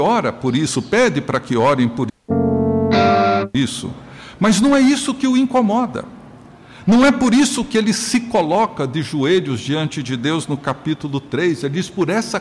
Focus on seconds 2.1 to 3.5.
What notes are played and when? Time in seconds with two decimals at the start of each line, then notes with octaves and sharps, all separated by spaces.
2.30 F#2 C#3 A3 A#3
2.93 G#2 G3 F5